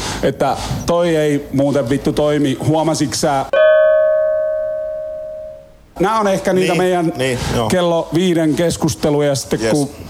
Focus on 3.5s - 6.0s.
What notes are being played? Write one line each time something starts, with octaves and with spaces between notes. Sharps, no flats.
C#5 D#5